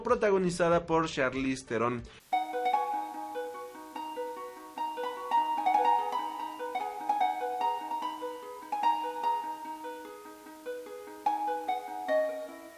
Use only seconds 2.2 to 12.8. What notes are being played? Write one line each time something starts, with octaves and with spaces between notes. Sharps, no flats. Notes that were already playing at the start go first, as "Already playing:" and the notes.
D#4 F#5
B4
F#5
F#4 G#5
D#4
D#4
B4
F#4
D#4
D#4 A#5
B4
F#4
D#4
D#4 A#5
B4
B5
F#4
A#5
D#4
D#4 G#5
F#5
B4 G#5
A#5
G#4
B5
D#4
D#4 A#5
B4
F#5
G#4 G#5
D#4
G#5
D#4 F#5
B4
G#4 A#5
D#4
A#5
D#4 B5
B4
G#4
D#4
G#5
D#4 A#5
B4
G#4 A#5
D#4
D#4
B4
G#4
D#4
D#4
B4
G#4
D#4
D#4 G#5
B4
G#4 F#5
D#4
C#4 D#5
A#4
E4